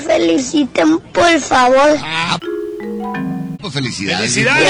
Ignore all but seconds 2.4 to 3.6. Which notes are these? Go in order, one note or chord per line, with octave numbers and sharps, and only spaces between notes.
E4 F4 G#4
G#3 A#4
F#5 G5 B5
D#3 E3 F#3 C4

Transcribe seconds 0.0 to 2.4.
feliciten, por favor. Ah,